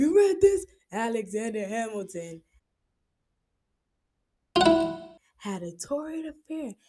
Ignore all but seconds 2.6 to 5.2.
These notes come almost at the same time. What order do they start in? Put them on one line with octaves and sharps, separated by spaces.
F4 F#5 E4